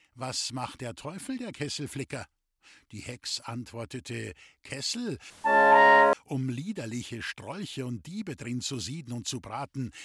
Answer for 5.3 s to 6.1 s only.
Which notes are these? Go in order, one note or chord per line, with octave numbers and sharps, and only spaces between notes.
G#3 C#4 F4 A5
A#5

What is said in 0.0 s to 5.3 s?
was macht der Teufel, der Kesselflicker? Die Hex antwortete, Kessel,